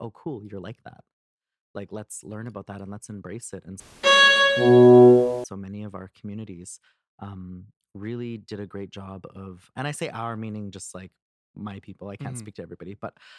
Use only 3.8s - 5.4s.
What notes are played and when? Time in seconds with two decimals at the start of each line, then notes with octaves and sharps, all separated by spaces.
4.04 C#5
4.59 B2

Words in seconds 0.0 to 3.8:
oh cool you're like that like let's learn about that and let's embrace it and